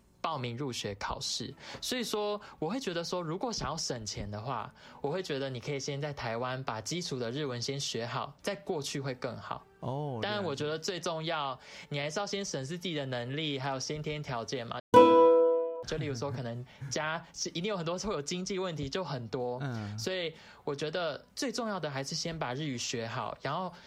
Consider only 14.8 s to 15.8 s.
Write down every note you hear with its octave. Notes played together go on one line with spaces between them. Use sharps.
E4 B4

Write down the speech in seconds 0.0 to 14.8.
报名入学考试。所以说，我会觉得说，如果想要省钱的话，我会觉得你可以先在台湾把基础的日文先学好，再过去会更好。哦，当然，我觉得最重要，你还是要先审视自己的能力，还有先天条件嘛。